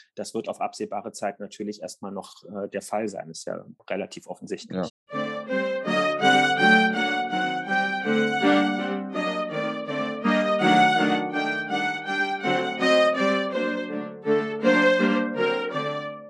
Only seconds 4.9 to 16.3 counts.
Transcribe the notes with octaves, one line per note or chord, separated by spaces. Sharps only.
D3 A3 C4 D5
G3 C4 C5
D3 F#3 A#3 D#5
D3 G3 C4 F#5
D3 F#3 A3 G5
F#3 A#3 D4 F#5
D#3 F#3 C4 F#5
G3 C4 G5
D3 A3 C4 F#5
G3 A#3 D4
G3 C4
F#3 A#3 D4 D#5
D#3 A3 C4 D5
D3 A3 C4 D5
G3 A#3 D4 D#5
D#3 F#3 A3 D4 F#5
D#3 F#3 A3 D4
D#3 A3 D4 G5
D#3 G3 D4 F#5
G3 D4 G5
D3 F#3 A3 C4 F#5
F#3 C4 D#5
G3 C4 D5
F#3 A#3 D4 C5
D3 F#3 A3 D4
D3 A3 D4 A4
F#3 A#3 D4 C5
G3 A#3 D4
D3 F#3 C4 A#4
D3 A3 C4 D5